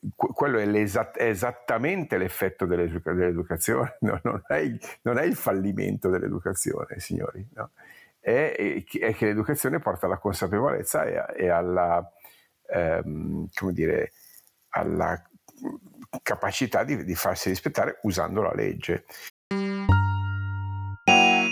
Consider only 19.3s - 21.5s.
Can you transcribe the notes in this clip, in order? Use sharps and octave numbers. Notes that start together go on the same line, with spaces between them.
G3
G2 A#5 F6
F#3 A#3 E4 F#5 G5 D#7 F7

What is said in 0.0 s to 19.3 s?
quello è, è, esattamente l'effetto dell'educa- dell'educazione, no? non, è il, non, è il, fallimento dell'educazione, signori, no? è, è, che l'educazione porta alla consapevolezza e, e alla, ehm, dire, alla capacità di, di, farsi rispettare usando la legge.